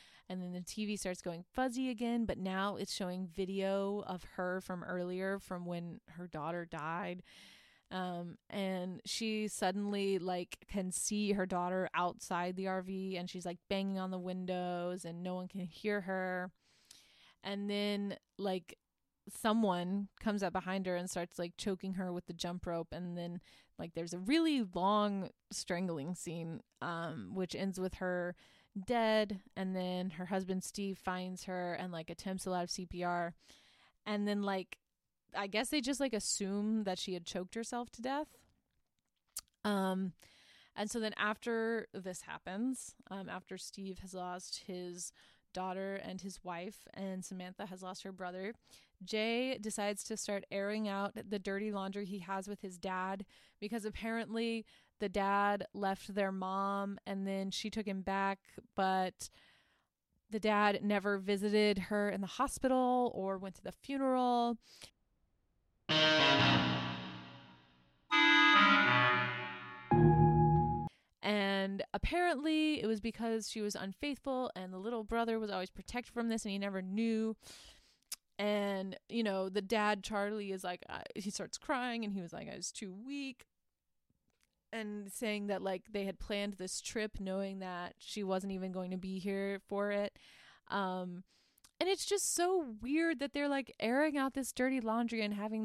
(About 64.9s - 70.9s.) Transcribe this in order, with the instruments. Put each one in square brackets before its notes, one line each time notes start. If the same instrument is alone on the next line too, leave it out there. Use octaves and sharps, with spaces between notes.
[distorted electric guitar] D#3
C#3
B1
[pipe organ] D4 E4 D#6
G3 G#3 C#4
B2
[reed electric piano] C#2 A#2 D#3 A#3 F4 G#5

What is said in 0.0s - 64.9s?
and then the TV starts going fuzzy again. But now it's showing video of her from earlier, from when her daughter died um, and she suddenly like can see her daughter outside the RV and she's like banging on the windows and no one can hear her. And then like someone comes up behind her and starts like choking her with the jump rope and then like there's a really long strangling scene um which ends with her dead and then her husband Steve finds her and like attempts a lot of CPR and then like I guess they just like assume that she had choked herself to death. Um, and so then after this happens, um, after Steve has lost his daughter and his wife, and Samantha has lost her brother, Jay decides to start airing out the dirty laundry he has with his dad because apparently the dad left their mom and then she took him back, but the dad never visited her in the hospital or went to the funeral.